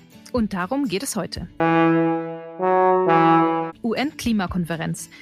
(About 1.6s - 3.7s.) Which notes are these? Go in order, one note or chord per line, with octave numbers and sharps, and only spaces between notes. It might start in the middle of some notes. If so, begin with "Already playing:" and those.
Already playing: E3
F#3
E3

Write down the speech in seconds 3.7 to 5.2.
UN-Klimakonferenz.